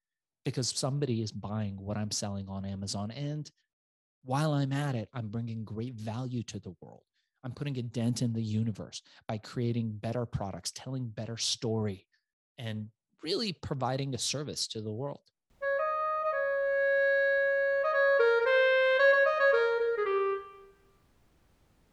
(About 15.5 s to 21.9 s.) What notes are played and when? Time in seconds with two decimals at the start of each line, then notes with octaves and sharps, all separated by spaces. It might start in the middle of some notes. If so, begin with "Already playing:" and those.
15.62 C#5
15.79 D#5
16.24 D#5
16.33 C#5
17.84 D#5
17.93 C#5
18.19 A#4
18.40 A#4
18.46 C5
18.99 C#5
19.13 C#5
19.26 D#5
19.39 C#5
19.53 A#4
19.80 A#4
19.97 G#4
20.06 G4